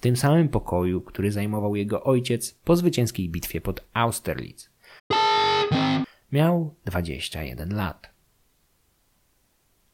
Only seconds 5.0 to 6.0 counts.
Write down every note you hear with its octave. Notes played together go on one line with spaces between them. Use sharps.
G#4 A5
D#3 C4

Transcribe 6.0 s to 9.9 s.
Miał 21 lat.